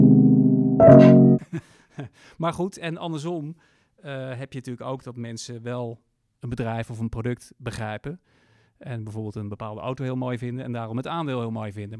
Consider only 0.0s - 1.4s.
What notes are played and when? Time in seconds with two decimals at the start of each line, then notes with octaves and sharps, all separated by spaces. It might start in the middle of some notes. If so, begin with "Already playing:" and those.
Already playing: C3 D#3 G#3 B3
0.80 E5
0.87 C#3 F#3 A#3 D#5